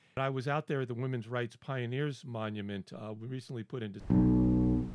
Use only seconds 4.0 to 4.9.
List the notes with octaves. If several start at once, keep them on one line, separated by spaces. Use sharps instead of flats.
B1